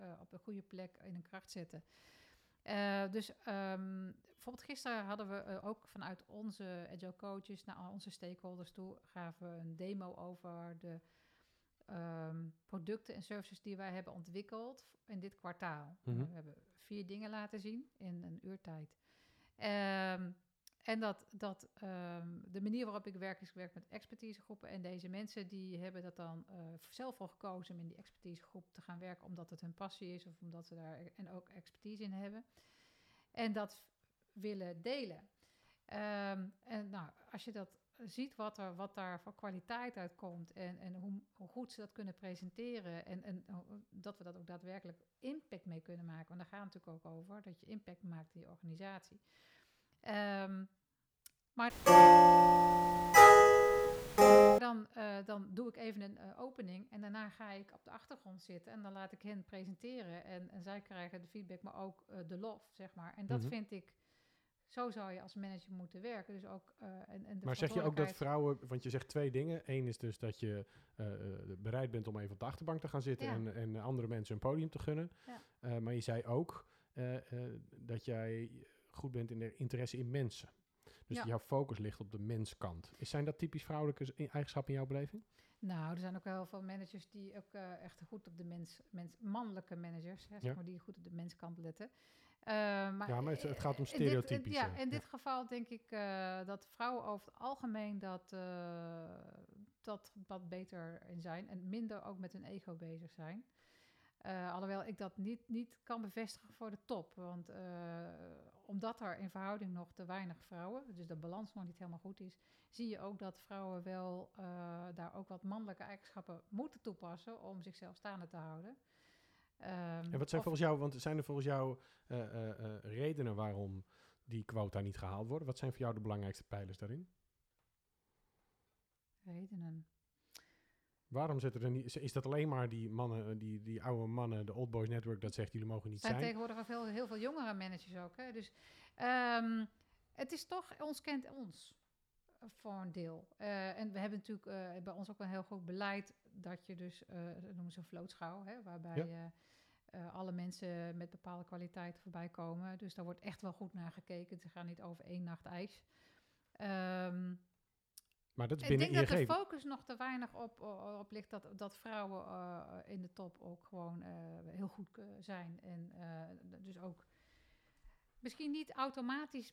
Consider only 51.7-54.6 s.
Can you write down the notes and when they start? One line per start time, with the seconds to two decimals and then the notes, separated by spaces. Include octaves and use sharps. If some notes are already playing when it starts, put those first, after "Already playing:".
51.86 F3 D4 C#5
53.14 G#4 B4 D#5 E5 G#5 B5
54.18 G#3 C4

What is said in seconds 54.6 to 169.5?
dan, eh, dan doe ik even een eh, opening en daarna ga ik op de achtergrond zitten en dan laat ik hen presenteren. En, en zij krijgen de feedback, maar ook eh, de lof, zeg maar. En dat Mhm. vind ik, zo zou je als manager moeten werken. Dus ook, eh, en, en de maar zeg je ook dat vrouwen, want je zegt twee dingen. Eén is dus dat je eh, eh, bereid bent om even op de achterbank te gaan zitten Ja. en, en andere mensen een podium te gunnen. Ja. Maar je zei ook dat jij goed bent in de interesse in mensen. Dus Ja. jouw focus ligt op de menskant. Is- Zijn dat typisch vrouwelijke eigenschappen in jouw beleving? Nou, er zijn ook wel heel veel managers die ook echt goed op de mens, mens mannelijke managers, hè, zeg Ja. maar, die goed op de menskant letten. Eh, maar Ja, maar het- het gaat om stereotypisch, ja, eh, in ja. dit geval denk ik eh, dat vrouwen over het algemeen dat, dat wat beter in zijn en minder ook met hun ego bezig zijn. Alhoewel ik dat niet, niet kan bevestigen voor de top. Want omdat er in verhouding nog te weinig vrouwen, dus de balans nog niet helemaal goed is, zie je ook dat vrouwen wel daar ook wat mannelijke eigenschappen moeten toepassen om zichzelf staande te houden. Ehm, En wat zijn of- volgens jou, want zijn er volgens jou eh, eh, eh, redenen waarom die quota niet gehaald worden? Wat zijn voor jou de belangrijkste pijlers daarin? redenen? Waarom zitten er niet, is- dat alleen maar die mannen, die, die oude mannen, de Old Boys Network, dat zegt jullie mogen niet Er zijn zijn? tegenwoordig al veel, heel veel jongere managers ook. Hè? Dus ehm, het is toch, ons kent ons voor een deel. En we hebben natuurlijk bij ons ook een heel goed beleid dat je dus, dat noemen ze een vlootschouw, hè, waarbij Ja. Eh, alle mensen met bepaalde kwaliteiten voorbij komen. Dus daar wordt echt wel goed naar gekeken. Ze gaan niet over één nacht ijs. Ehm, Maar dat is ik binnen denk dat de focus nog te weinig op, op ligt dat, dat vrouwen eh, in de top ook gewoon eh, heel goed zijn. En dus ook misschien niet automatisch